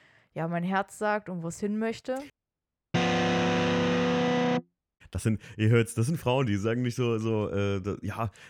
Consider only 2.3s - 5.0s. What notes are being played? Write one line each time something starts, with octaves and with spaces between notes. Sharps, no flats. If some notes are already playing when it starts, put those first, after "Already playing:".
F3 B3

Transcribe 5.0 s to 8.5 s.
Das sind, ihr hört's, das sind Frauen, die sagen nicht so, so, äh, da, ja,